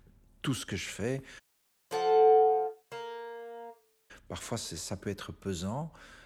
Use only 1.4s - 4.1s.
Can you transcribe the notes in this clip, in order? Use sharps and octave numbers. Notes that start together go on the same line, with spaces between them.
F3 A4 F#5
A#3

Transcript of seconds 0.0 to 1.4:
tout ce que je fais,